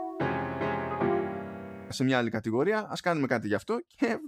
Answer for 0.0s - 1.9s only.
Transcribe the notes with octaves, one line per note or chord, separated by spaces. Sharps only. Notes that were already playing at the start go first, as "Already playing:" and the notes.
Already playing: E4 F#4
F2 C3 E3 G#3 C#4
F2 C3 E3 G#3 C#4
G#4
G2 E3 G3 A#3 C#4 F4 G4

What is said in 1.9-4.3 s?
σε μια άλλη κατηγορία. Ας κάνουμε κάτι γι' αυτό και